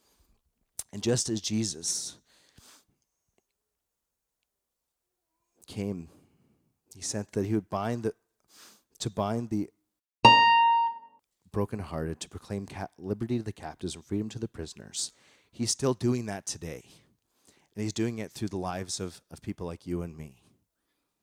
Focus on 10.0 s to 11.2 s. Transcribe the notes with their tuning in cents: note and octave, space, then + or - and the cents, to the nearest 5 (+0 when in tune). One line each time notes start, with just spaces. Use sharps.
A#5 -5